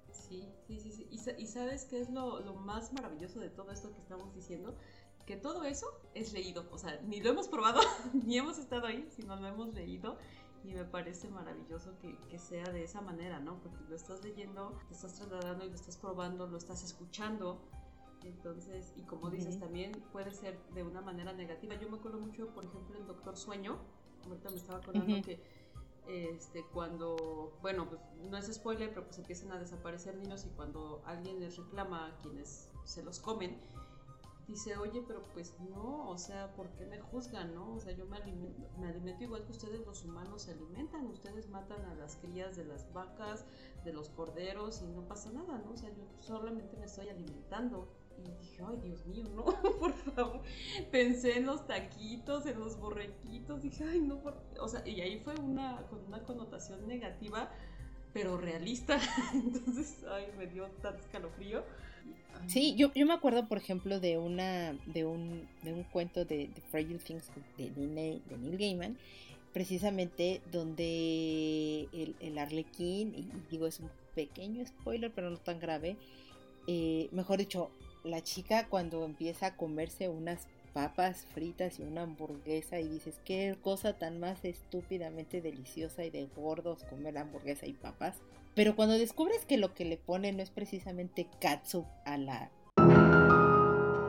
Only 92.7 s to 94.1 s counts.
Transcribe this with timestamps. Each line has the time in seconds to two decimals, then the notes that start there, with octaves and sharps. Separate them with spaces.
92.77 E2 C3 F3 G#3 E6
92.95 F6
93.13 F6
93.30 D#6